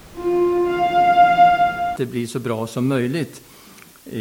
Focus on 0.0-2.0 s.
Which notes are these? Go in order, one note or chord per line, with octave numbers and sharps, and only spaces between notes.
F4
F5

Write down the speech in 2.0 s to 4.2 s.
det blir så bra som möjligt eh,